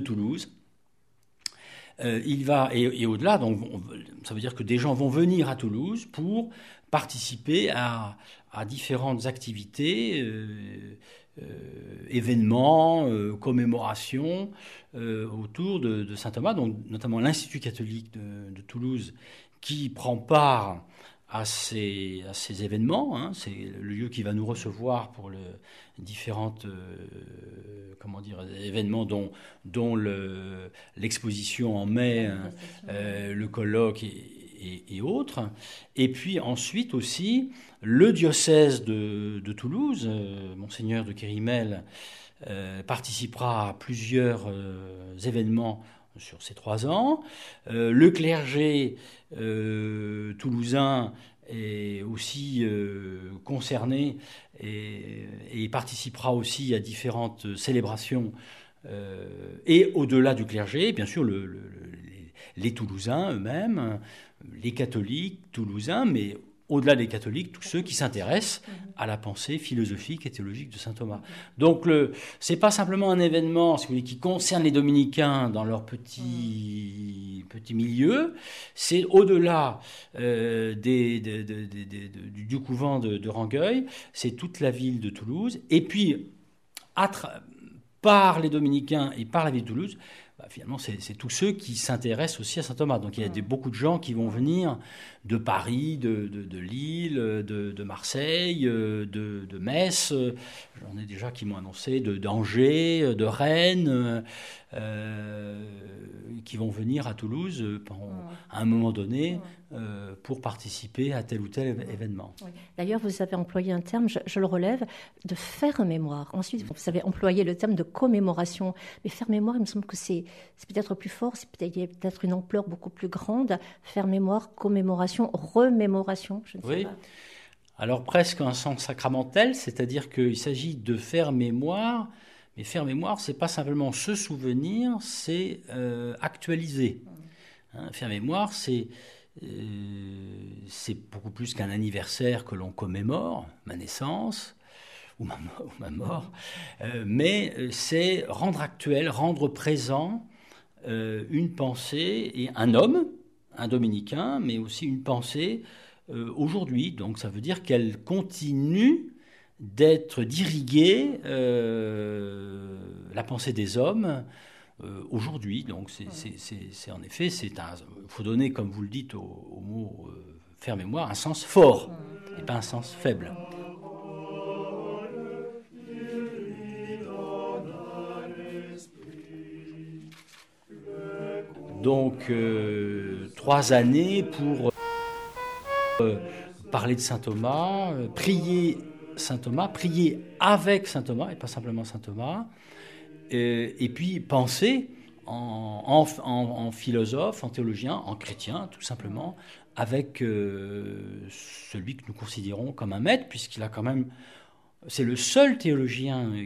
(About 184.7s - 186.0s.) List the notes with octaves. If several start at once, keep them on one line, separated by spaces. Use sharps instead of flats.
A#4
B4
C#5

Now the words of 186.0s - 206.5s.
euh, parler de saint Thomas, euh, prier saint Thomas, prier avec saint Thomas et pas simplement saint Thomas, et, puis penser en, philosophe, en théologien, en chrétien, tout simplement, avec euh, celui que nous considérons comme un maître, puisqu'il a quand même. C'est le seul théologien